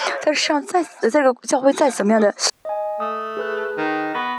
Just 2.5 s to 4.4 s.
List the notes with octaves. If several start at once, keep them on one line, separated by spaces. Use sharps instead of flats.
D#5 G#5
A3 D#6
G#4 B4 F#6
D#3
B3 B5 C#6 A#6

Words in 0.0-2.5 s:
在上再在这个教会再怎么样的